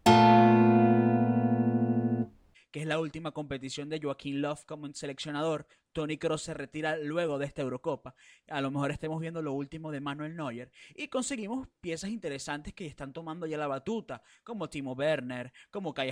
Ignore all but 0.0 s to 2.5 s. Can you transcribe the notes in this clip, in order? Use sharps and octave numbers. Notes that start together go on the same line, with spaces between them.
A#2 A3 B3 F4 A5